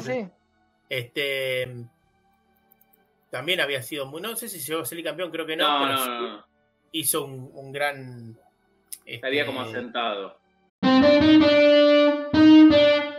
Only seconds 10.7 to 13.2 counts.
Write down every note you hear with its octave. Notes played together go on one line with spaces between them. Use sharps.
C4
D4
D#4
D4
D#4
D4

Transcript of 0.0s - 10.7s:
sí, sí. Este. También había sido muy. No sé si llegó a ser campeón, creo que no. No, pero no, no, no. hizo un, un gran. Estaría este, como asentado.